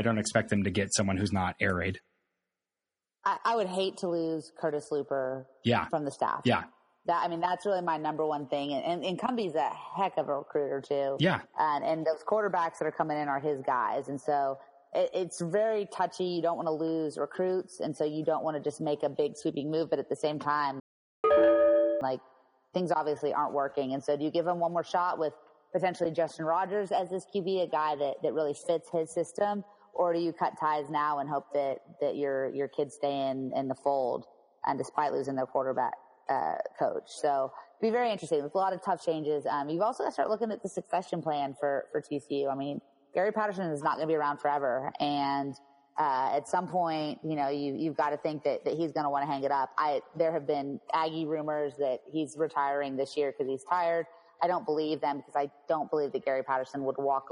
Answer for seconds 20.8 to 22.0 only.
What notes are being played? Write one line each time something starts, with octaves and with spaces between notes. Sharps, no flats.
A4
D5
E4
D5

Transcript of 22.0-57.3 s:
like things obviously aren't working. And so do you give him one more shot with potentially Justin Rogers as this QB, a guy that, that really fits his system? Or do you cut ties now and hope that, that your, your kids stay in, in the fold and despite losing their quarterback, uh, coach? So be very interesting. There's a lot of tough changes. Um, you've also got to start looking at the succession plan for, for TCU. I mean, Gary Patterson is not going to be around forever. And, uh, at some point, you know, you, you've got to think that, that he's going to want to hang it up. I, there have been Aggie rumors that he's retiring this year because he's tired. I don't believe them because I don't believe that Gary Patterson would walk